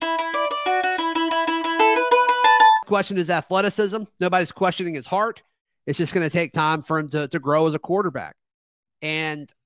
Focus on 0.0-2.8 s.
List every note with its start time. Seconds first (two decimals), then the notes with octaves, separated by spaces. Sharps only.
0.02 E4
0.19 E4
0.34 D5
0.51 D5
0.66 F#4
0.83 F#4
0.98 E4
1.15 E4
1.31 E4
1.47 E4
1.64 E4
1.79 A4
1.96 B4
2.11 B4
2.29 B4
2.44 A5
2.60 A5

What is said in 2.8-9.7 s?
questioning his athleticism. Nobody's questioning his heart. It's just going to take time for him to, to grow as a quarterback. And